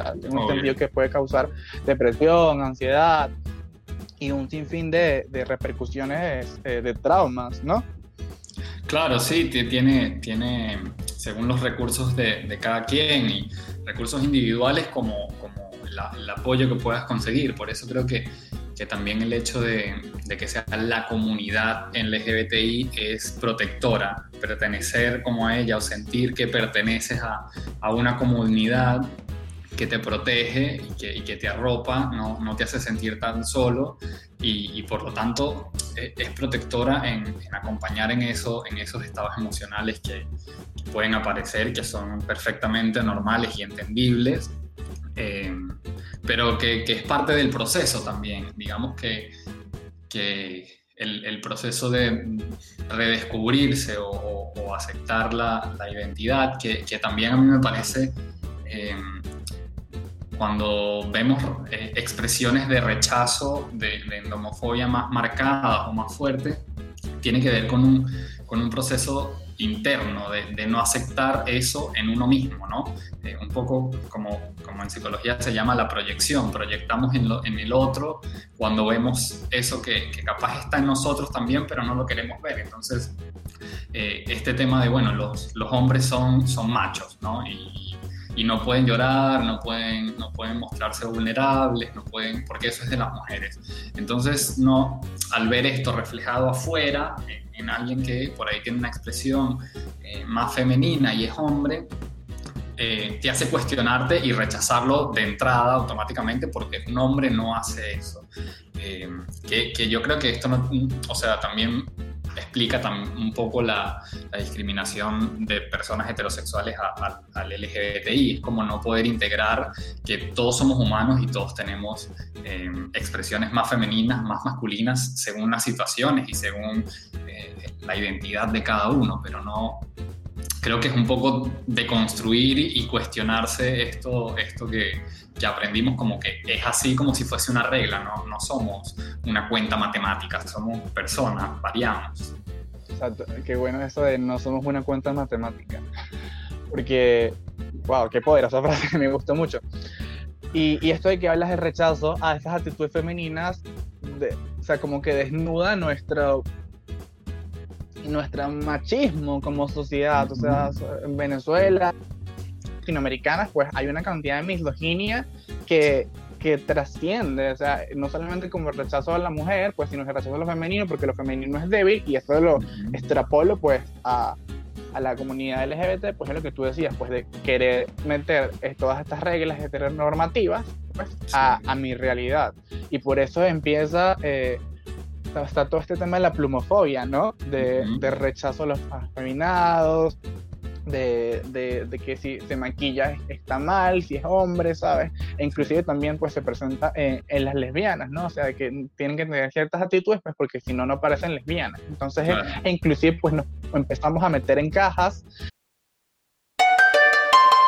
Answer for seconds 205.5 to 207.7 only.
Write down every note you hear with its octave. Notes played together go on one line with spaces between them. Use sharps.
F#5
G6
D5
D5
C6
C6